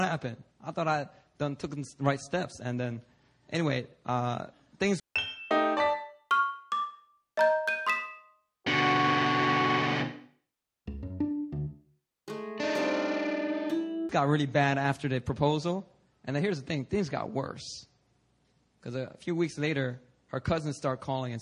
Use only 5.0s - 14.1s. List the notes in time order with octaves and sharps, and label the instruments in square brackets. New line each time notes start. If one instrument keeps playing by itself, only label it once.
[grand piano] E7 G7
A3 D#4 G4
D5 A5 D6 B6
[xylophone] C#6 F6
D6
D#5 A#5 G6
G6 D#7
C6 D#6 B6 E7
[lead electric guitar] B2 D3 [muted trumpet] F#4
[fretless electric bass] C#2
F#2
D4
D2
[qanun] G#3 A3
[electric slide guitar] D4 D#4
[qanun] G3 C4 F5
E4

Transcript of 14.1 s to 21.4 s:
got really bad after the proposal. And then here's the thing. Things got worse. Because a few weeks later, her cousins start calling and